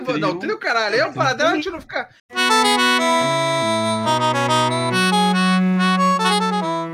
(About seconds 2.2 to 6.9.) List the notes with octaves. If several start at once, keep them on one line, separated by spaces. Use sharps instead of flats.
B3 F#4
A4
G#4
F#4
E4
C#3
A2
B2 D#4
D#4
C#4
D#4
E4
F#3 F#4
G#4
F#4
F#4
C#5
F#3 A4
F#4
G#4
A4
G#4
E3 E4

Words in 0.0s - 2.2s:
o vo- Não, trio- trio caralho. Eu, Paradela, a gente não fica.